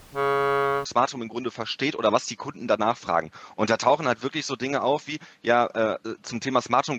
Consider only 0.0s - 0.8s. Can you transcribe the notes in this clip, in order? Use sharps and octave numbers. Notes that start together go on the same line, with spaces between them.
C#3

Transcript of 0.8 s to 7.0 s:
Smart Home im Grunde versteht oder was die Kunden danach fragen. Und da tauchen halt wirklich so Dinge auf wie, ja, äh, zum Thema Smart Home